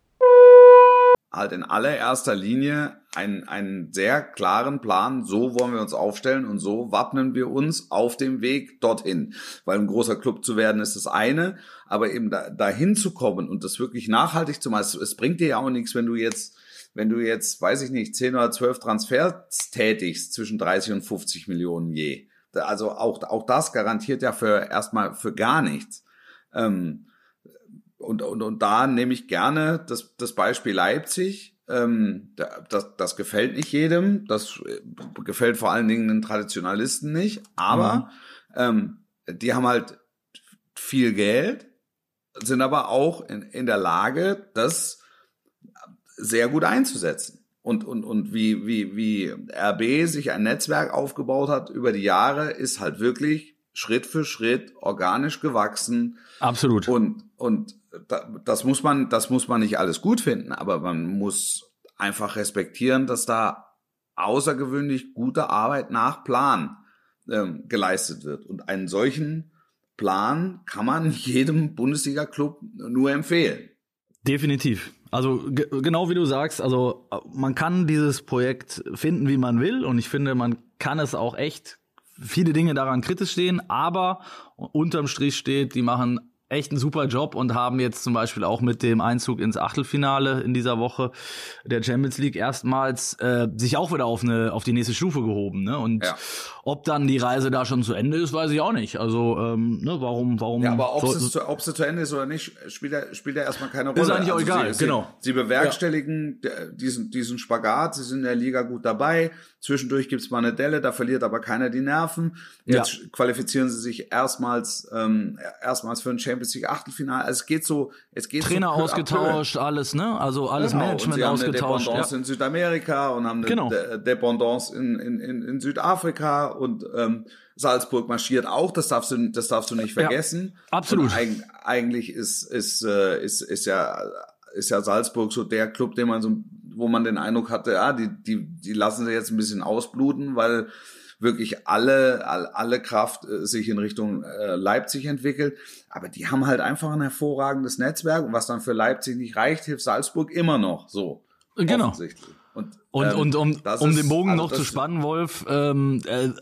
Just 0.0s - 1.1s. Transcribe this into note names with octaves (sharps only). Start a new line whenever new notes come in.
B4